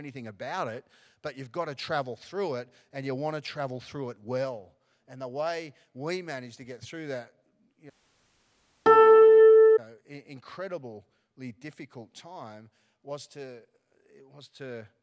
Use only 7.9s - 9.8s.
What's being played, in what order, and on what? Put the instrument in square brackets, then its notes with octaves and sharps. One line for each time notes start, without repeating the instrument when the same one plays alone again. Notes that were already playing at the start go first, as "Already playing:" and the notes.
[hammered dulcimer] A4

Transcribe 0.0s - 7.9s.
anything about it, but you've got to travel through it and you want to travel through it well. And the way we managed to get through that, you